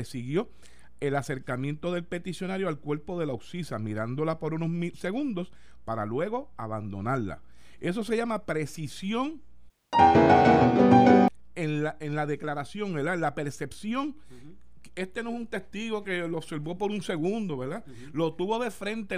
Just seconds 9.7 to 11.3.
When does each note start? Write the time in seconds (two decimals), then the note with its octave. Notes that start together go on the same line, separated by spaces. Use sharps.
9.93 A#5
9.99 E2 G5
10.14 C#3 E3 A#3 C#4
10.30 E2 F#5
10.45 C#3 E3 A#3 C#4 F#5
10.61 B2
10.76 G3 B3
10.91 B2 G5
11.06 B3 F#5
11.09 G3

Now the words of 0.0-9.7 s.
siguió el acercamiento del peticionario al cuerpo de la oxisa, mirándola por unos segundos para luego abandonarla. Eso se llama precisión